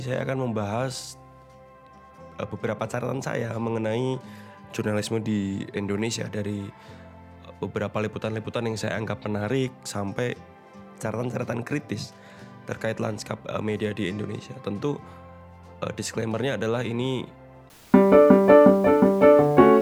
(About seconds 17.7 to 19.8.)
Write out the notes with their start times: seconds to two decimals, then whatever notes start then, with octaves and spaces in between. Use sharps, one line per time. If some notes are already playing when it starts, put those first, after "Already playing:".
17.94 G3
18.12 D4 A4 D5
18.30 G3
18.48 D4 A4 D5
18.66 G3
18.84 D4 A4 D5
19.02 G3
19.21 D4 A4 D5
19.39 D3
19.57 A3 C#4 F#4 C#5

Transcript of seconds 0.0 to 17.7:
saya akan membahas uh, beberapa catatan saya mengenai jurnalisme di Indonesia dari uh, beberapa liputan-liputan yang saya anggap menarik sampai catatan-catatan kritis terkait lanskap uh, media di Indonesia. Tentu disclaimernya adalah ini